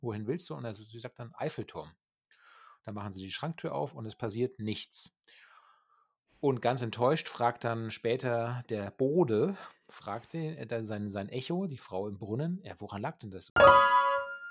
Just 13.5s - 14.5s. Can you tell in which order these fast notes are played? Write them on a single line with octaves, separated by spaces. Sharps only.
F6 C#5 D#6 B5